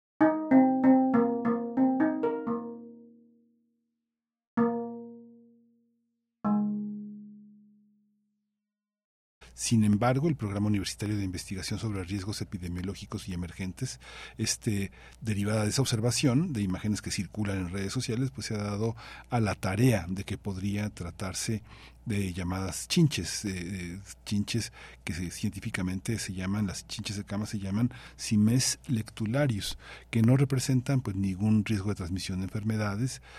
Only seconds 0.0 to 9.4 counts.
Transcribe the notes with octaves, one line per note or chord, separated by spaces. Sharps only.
D#4
C4
C4
A#3
A#3
C4
D#4
A#4
A#3
A#3
G#3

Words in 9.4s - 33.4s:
Sin embargo, el Programa Universitario de Investigación sobre Riesgos Epidemiológicos y Emergentes, este, derivada de esa observación de imágenes que circulan en redes sociales, pues se ha dado a la tarea de que podría tratarse de llamadas chinches, chinches que científicamente se llaman, las chinches de cama se llaman cimes lectularius, que no representan pues ningún riesgo de transmisión de enfermedades